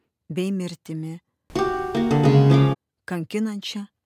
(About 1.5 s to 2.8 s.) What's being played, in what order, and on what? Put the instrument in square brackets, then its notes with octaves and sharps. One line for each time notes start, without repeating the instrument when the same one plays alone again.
[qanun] F#4 G4
A#3 F#4
D3
C#3 G#3
F3 C#4 F5 D6